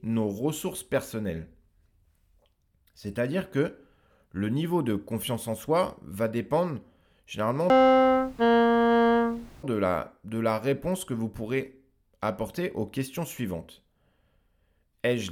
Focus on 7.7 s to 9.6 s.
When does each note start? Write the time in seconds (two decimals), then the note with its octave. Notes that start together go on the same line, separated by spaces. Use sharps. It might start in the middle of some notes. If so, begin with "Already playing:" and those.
Already playing: C4
8.40 A#3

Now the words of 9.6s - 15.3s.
de la, réponse que vous pourrez apporter aux questions suivantes. Ai-je